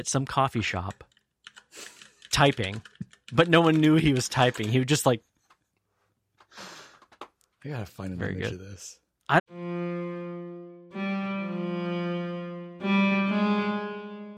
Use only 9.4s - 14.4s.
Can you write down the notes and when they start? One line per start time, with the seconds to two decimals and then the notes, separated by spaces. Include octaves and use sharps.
9.52 F3
10.93 G3
11.40 F3
12.81 G3
13.28 G#3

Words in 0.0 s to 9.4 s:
at some coffee shop, typing, but no one knew he was typing. He was just like, I gotta find an Very image good. of this. I